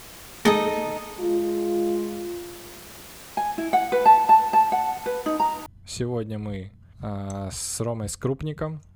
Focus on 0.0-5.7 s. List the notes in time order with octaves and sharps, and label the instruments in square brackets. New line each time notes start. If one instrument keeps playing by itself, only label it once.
[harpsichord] G#3 [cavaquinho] D#4 A4 D#6
[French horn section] G#3 F4
[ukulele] G#5
E4
F#5
B4
A5
A5
A5
F#5
B4
D#4
A#5